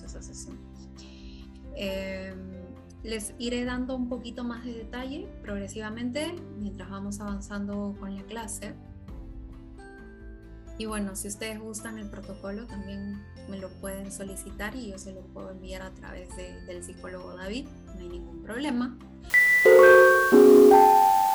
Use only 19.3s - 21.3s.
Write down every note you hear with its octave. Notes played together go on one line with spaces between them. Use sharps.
B6
F#4 A4 A#4 C5
C#6 G6
B3 C#4 D#4 F#4 G#4
G5 A5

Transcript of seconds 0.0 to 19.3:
esa sesión. Eh, les iré dando un poquito más de detalle progresivamente mientras vamos avanzando con la clase. Y bueno, si ustedes gustan el protocolo, también me lo pueden solicitar y yo se lo puedo enviar a través del psicólogo David, no hay ningún problema.